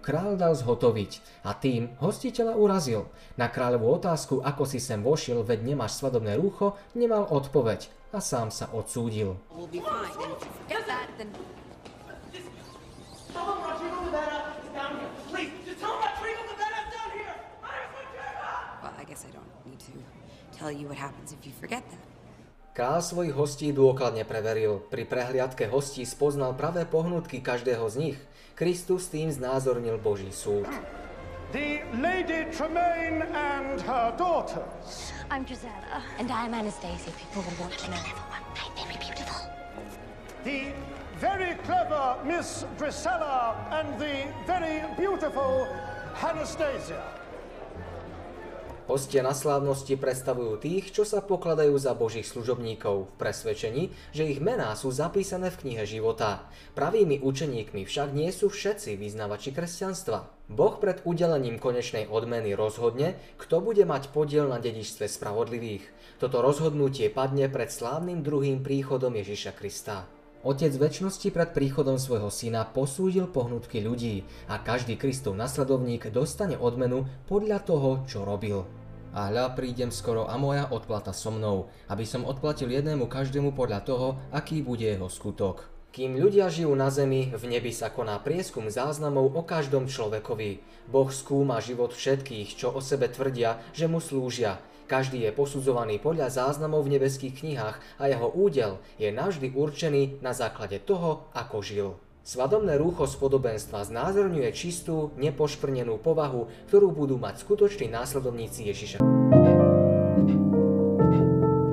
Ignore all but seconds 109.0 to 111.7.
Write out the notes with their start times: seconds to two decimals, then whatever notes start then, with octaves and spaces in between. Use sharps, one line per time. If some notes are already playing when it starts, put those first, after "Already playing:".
Already playing: C3 D#3 A3 C4
109.31 G2 D3 F3 D#5
109.46 C5
109.60 D5
110.16 G2 D#3 G3 C4
110.53 A#4
110.58 C5
110.79 A#4
110.99 F2 C3 D#3 A4
111.21 A4
111.42 A4